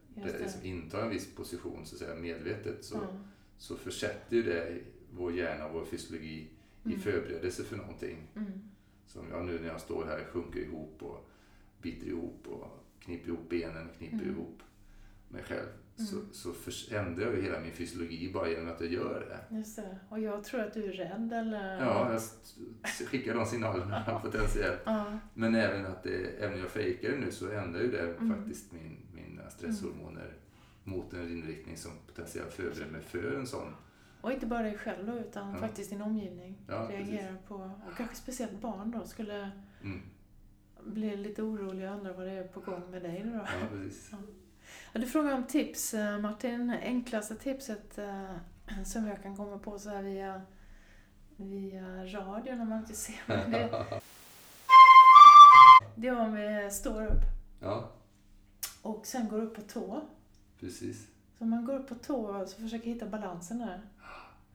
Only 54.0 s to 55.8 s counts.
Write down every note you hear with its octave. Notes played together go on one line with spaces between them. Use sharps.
C6
D6
C6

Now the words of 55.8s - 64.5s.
det är om vi står upp ja, och sen går upp på tå. precis. Så man går upp på tå så försöker hitta balansen där.